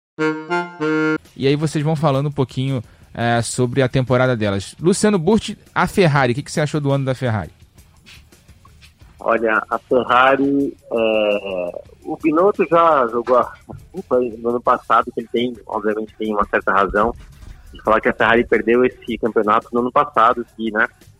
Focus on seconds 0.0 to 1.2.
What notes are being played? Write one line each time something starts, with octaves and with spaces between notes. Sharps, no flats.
D#3
F3
D#3